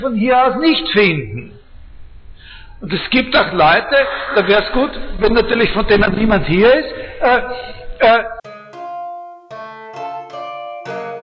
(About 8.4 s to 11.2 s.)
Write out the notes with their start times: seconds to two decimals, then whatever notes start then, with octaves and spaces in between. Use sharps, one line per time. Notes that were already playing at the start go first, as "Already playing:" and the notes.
8.45 G#3
8.73 F4
9.51 A3
9.93 F4 A4
10.30 F4 D5
10.85 F#3 A#3 G#4 D#5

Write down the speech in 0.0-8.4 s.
von hier aus nicht finden. Und es gibt auch Leute, da wäre es gut, wenn natürlich von denen niemand hier ist, äh, äh,